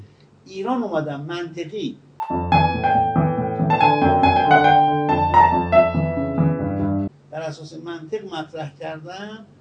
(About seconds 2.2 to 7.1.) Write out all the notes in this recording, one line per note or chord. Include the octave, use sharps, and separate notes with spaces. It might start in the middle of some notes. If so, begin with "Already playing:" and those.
Already playing: A5
F2
E3 G#5
A2
G5
A2
E3
A2
E3
A5
D3 G#5
F#2 G5
F#2 G#5
G5
D3
F#5
D3 G5
D3
F2 A5
F2 A#5
A5
F2
F2 E5
E3
C#3
E3
G2
G2